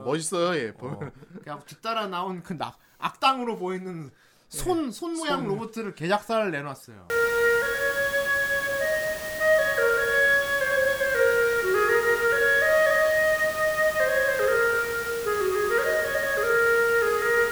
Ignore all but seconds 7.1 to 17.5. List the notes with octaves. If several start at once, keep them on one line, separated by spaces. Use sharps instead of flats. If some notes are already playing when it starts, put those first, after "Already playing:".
Already playing: A#4
C#5
C#5
D#5
D#5
C#5
A#4
C#5
C5
C#5
C#5
C5
A#4
F#4
G#4
A#4
A#4
A#4
C#5
D#5
C#5
D#5
C5
C#5
C5
G#4
A#4
G#4
F#4
G#4
A#4
C#5
D#5
C#5
D#5
C#5
G#4
A#4
G#4
A#4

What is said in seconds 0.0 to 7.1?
멋있어요. 예. 보면. 어, 그냥 뒤따라 나온 그 낙, 악당으로 보이는 손, 손 모양 로봇을 개작사를 내놨어요.